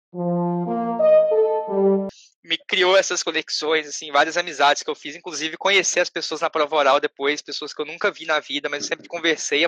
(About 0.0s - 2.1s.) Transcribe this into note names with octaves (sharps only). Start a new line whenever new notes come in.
F3
A#3
D#5
A4
G3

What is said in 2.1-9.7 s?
me criou essas conexões, assim, várias amizades que eu fiz, inclusive conhecer as pessoas na prova oral depois, pessoas que eu nunca vi na vida, mas eu sempre conversei, é